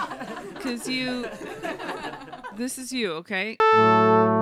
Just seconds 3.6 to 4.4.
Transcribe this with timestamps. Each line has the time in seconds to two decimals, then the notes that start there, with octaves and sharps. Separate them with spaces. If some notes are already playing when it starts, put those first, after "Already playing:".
Already playing: A4
3.75 A2 F#3 A3